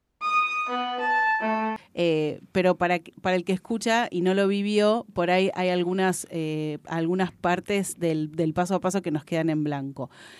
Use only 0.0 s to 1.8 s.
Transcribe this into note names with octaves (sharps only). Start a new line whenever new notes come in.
D#6
B3
A5
A3